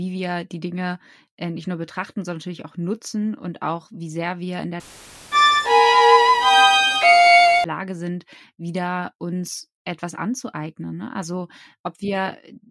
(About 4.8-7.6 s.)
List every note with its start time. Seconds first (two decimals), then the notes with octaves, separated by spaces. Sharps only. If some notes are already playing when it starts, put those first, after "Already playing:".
5.33 D6 A6
5.67 A#4 G#5 B5
6.42 G5 D#6 G6
7.03 F5 C#7